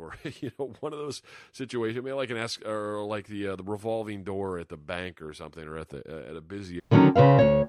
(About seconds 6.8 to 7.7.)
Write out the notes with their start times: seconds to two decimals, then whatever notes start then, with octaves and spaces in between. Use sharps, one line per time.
6.91 D3 D#3 F#3 A3 C#4 D#4
7.15 C#3 C4 B4 F5
7.39 D2 C#5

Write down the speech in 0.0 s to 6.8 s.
or you know, one of those situations, maybe like an es- or like the uh, the revolving door at the bank or something, or at the uh, at a busy